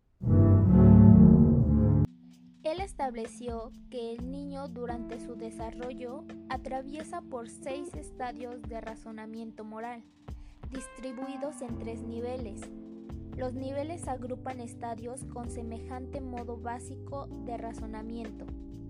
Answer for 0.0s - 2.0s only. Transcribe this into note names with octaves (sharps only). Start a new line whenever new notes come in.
F#1 G2 E3
C#2 G#2 F#3 A3
F#1 D#2
D2 G#2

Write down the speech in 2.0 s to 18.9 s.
Él estableció que el niño durante su desarrollo atraviesa por seis estadios de razonamiento moral, distribuidos en tres niveles. Los niveles agrupan estadios con semejante modo básico de razonamiento,